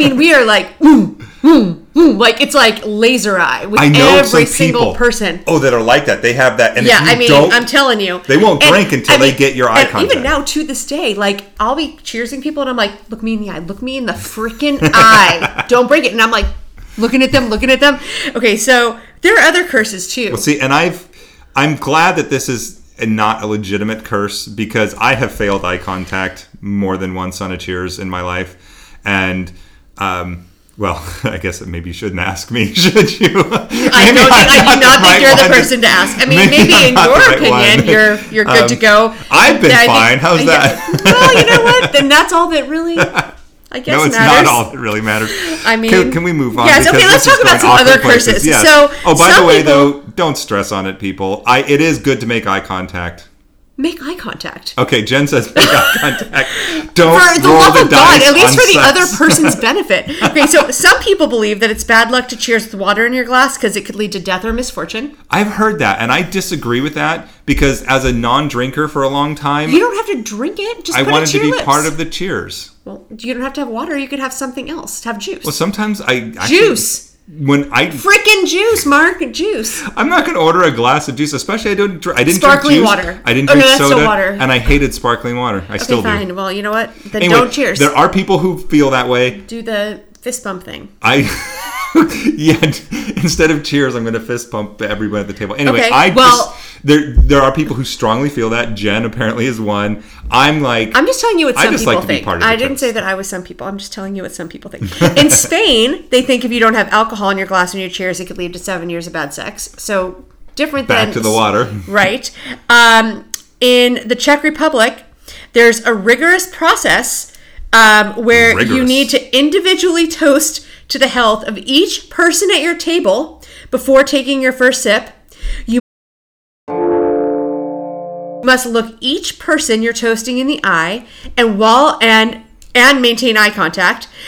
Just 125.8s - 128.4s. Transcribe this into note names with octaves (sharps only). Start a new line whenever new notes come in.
D3 F3